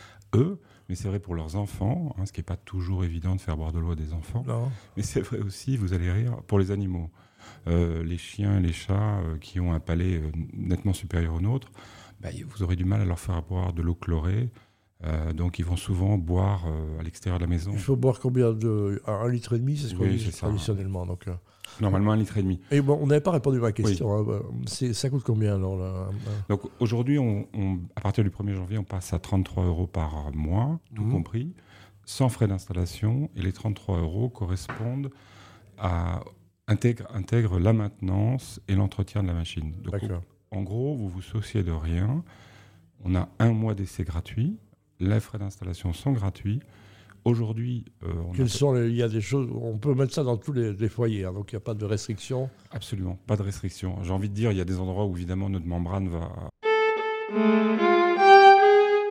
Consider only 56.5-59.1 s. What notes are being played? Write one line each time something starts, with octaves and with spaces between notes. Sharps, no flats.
A4
A4
G#3 A3
G#3 F4
G4 G5
G#4